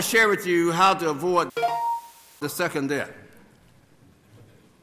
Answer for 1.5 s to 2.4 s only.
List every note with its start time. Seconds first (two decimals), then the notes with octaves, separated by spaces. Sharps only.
1.57 A#4
1.62 F5
1.68 A#5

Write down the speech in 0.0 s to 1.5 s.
to share with you how to avoid